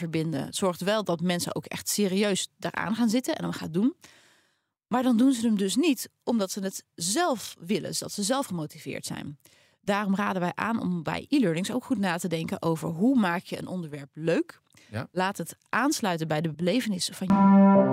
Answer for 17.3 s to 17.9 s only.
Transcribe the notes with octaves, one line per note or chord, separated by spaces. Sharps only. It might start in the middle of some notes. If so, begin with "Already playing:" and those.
Already playing: G3
C3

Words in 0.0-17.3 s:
verbinden, zorgt wel dat mensen ook echt serieus daaraan gaan zitten en dan gaan doen. Maar dan doen ze hem dus niet omdat ze het zelf willen, dat ze zelf gemotiveerd zijn. Daarom raden wij aan om bij e-learnings ook goed na te denken over hoe maak je een onderwerp leuk. Ja. Laat het aansluiten bij de belevenissen van